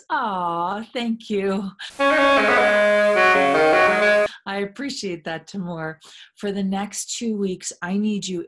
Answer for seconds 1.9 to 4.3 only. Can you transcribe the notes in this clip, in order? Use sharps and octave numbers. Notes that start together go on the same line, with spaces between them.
C#4
D#4
C#4
G#3
B3
G#3
F#3
C#3
D#3
F#3
G#3
G#3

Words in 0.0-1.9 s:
Ah, thank you.